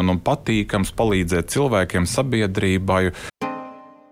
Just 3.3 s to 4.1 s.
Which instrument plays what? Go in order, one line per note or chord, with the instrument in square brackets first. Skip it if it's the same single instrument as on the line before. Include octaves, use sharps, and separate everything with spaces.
[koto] C4 D4 D#5